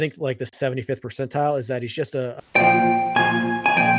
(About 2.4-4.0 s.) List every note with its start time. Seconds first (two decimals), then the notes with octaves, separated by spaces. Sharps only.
2.56 A#2 F3 G5
3.16 A#2 F3 G#5
3.66 G#5
3.76 A#2 F3 G5